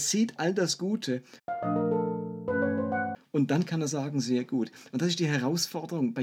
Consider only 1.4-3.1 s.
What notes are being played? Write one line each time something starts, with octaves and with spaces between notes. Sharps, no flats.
F5
A#2 F3 A3 D4 D#5
A#4
A4
G2 E3 A3 C#4 B4
C#5
C5
F#5